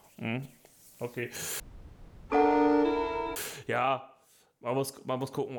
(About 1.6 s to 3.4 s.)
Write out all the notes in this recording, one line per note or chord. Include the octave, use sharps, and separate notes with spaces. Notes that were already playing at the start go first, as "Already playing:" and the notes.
D4 A4 A#4 F#5
E4